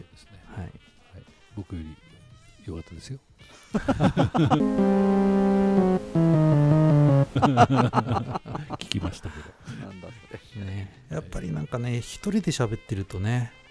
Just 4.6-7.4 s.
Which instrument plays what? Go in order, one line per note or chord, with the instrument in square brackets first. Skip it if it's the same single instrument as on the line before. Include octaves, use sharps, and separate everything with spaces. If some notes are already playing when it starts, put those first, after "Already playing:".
Already playing: [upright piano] G#3 C4
[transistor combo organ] G3
F#3
E3
D#3
D3
D#3
D3
C#3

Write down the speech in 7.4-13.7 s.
聞きましたけど。なんだそれ。ね、やっぱりなんかね一人で喋ってるとね